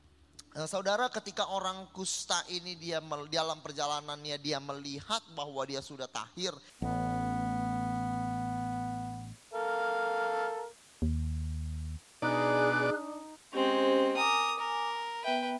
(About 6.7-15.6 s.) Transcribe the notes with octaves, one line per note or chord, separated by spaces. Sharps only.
A1 B3
A4 A#4 F5
D#2
B2 D4 D#4 G#4 D5 F#6
G#3 C4 C#4 G4 C5
A#4 G#5 D6 D#6
A#4
B3 B4 E5 G5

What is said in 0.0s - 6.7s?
Nah, saudara ketika orang kusta ini dia dalam perjalanannya dia melihat bahwa dia sudah tahir,